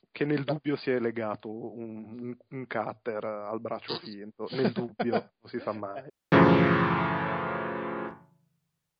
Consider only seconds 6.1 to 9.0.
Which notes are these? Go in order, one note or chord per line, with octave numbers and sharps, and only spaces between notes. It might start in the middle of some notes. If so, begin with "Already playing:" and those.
F#2 A2 C#3 E3 F3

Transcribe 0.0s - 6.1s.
Che nel dubbio si è legato un, un, cutter al braccio finto, nel dubbio, non si sa mai.